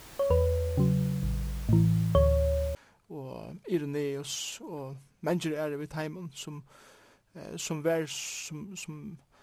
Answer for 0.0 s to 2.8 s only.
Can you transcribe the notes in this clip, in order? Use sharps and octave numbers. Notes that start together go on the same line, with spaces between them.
C#5
E2 B4
C#3 F#3
A1
A2 E3
D2 C#5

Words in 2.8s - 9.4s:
og Ireneus og mennesker er ved heimen som, eh, som vær, som, som,